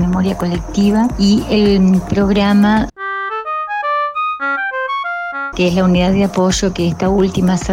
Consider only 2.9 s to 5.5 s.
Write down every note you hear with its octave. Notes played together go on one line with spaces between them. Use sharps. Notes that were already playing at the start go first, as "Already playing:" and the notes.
G4
A4
D#5
G#5
D5
D#6
C#4
G5
C5
C#6
F5
C#4